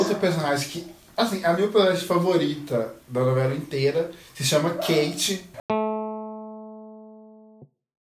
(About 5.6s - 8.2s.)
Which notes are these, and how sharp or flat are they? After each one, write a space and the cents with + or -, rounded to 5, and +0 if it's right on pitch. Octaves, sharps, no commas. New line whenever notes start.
A3 -25